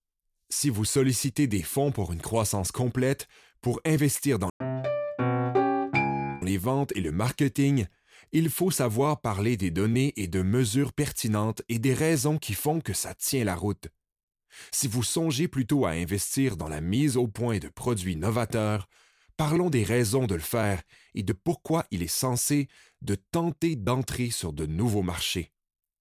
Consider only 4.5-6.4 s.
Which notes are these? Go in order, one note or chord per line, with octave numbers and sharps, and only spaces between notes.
C3
D5
B2 C4
C#4 G4
C#2 G#5 D7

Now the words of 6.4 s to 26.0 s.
les ventes et le marketing, il faut savoir parler des données et de mesures pertinentes et des raisons qui font que ça tient la route. Si vous songez plutôt à investir dans la mise au point de produits novateurs, parlons des raisons de le faire et de pourquoi il est censé de tenter d'entrer sur de nouveaux marchés.